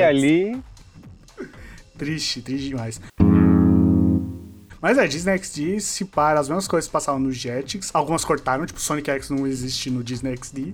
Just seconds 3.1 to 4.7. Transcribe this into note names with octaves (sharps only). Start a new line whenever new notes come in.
F2 G#2